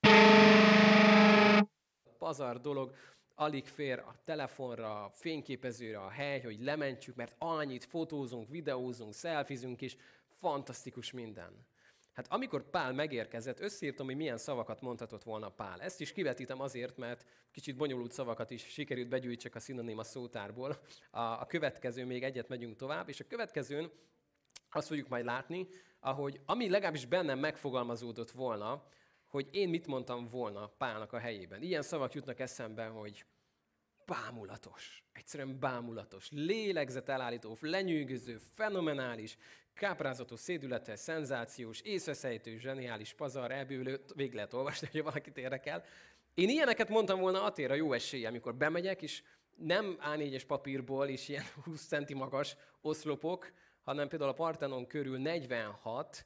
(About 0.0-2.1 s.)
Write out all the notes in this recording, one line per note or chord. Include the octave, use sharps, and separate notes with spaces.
G#3 A4